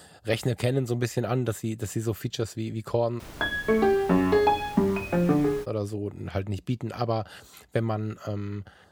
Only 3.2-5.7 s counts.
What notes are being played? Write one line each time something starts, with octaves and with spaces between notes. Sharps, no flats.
G#6
A3
G4
F#2
G#4
G#5
G2
D#7
F3
D3
G#4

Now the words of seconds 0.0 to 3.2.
rechne Canon so ein bisschen an, dass sie, dass sie so Features wie, wie Korn